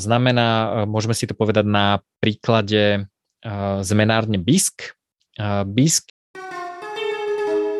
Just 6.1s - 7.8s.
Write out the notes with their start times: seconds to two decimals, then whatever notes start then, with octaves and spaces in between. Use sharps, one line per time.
6.35 F#4
6.51 F4
6.82 G#4
6.96 A4
7.11 G#4
7.28 G#4
7.38 G#4
7.47 D#4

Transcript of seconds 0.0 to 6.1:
znamená, uh, môžeme si to povedať na príklade uh, zmenárne BISK, BISK